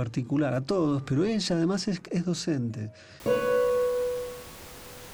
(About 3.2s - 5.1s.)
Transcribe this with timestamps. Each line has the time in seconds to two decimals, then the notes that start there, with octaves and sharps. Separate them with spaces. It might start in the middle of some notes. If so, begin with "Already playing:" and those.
3.26 B4 C#5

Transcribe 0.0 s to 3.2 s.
particular, a todos, pero ella además es, es docente.